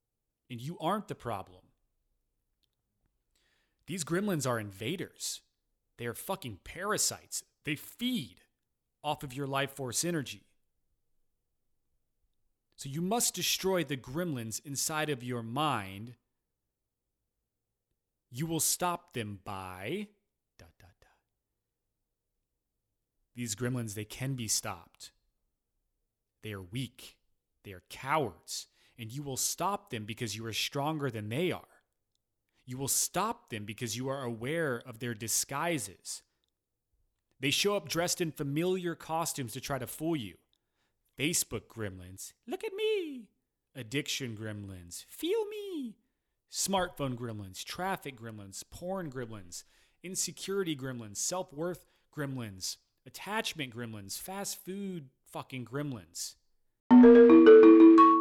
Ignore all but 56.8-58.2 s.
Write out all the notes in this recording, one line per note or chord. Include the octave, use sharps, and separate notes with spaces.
B3
A#4
A#4
E4
A4
E4
E4
C#6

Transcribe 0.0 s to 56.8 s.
And you aren't the problem. These gremlins are invaders. They are fucking parasites. They feed off of your life force energy. So you must destroy the gremlins inside of your mind. You will stop them by dot dot dot. These gremlins they can be stopped. They are weak. They are cowards. and you will stop them because you are stronger than they are. You will stop them because you are aware of their disguises. They show up dressed in familiar costumes to try to fool you. Facebook gremlins, look at me. Addiction gremlins, feel me. Smartphone gremlins, traffic gremlins, porn gremlins, insecurity gremlins, self worth gremlins, attachment gremlins, fast food fucking gremlins.